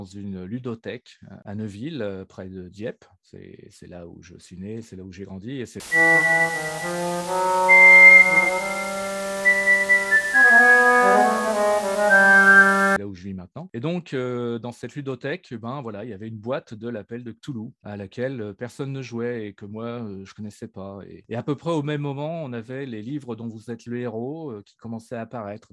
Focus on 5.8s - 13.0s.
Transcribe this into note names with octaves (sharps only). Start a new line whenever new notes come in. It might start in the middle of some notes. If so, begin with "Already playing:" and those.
E3 B6
D#3
E3
D#3
F3
F#3
C7
E3
F3
F#3
G3
B6
B6
B6
A6
C4 G#6
B3
A#3
B3
G3
G#3
A3
A3
G#3
G3
G#3
G3 G6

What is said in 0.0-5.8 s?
une ludothèque à Neuville, près de Dieppe. C'est là où je suis né, c'est là où j'ai grandi et c'est